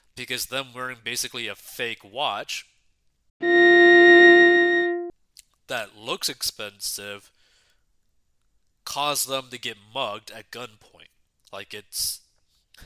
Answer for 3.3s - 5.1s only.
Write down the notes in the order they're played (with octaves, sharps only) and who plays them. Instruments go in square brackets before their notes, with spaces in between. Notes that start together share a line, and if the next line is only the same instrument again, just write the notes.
[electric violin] F4 A#6